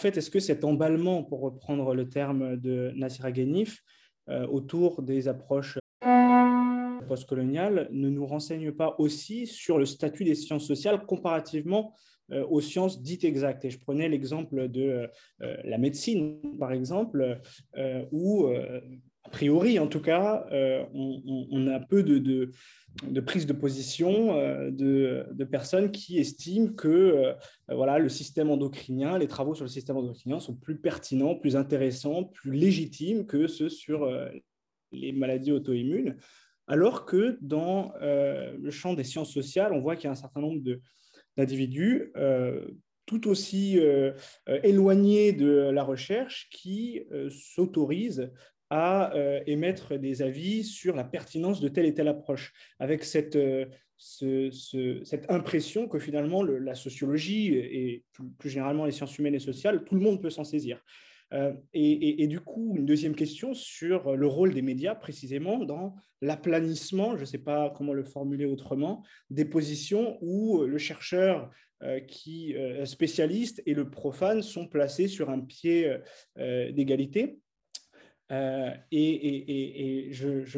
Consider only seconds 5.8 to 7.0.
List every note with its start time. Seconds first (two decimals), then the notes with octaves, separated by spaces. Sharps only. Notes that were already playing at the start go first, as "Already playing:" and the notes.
6.03 B3